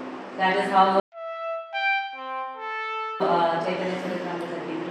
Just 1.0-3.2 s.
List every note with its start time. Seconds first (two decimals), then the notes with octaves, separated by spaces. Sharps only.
1.14 E5
1.73 G5
2.15 C4
2.57 A4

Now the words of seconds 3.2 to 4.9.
uh, Chaitanya Charitamrita came to